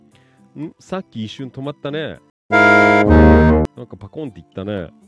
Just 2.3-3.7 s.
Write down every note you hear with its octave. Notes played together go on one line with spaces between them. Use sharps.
G#2 E4 A#4 F5
D#2 D#4